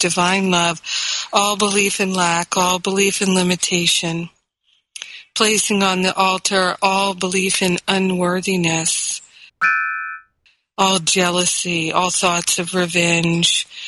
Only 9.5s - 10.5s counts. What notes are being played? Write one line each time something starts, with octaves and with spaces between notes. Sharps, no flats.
E6 F#6 G6 A6 D7 D#7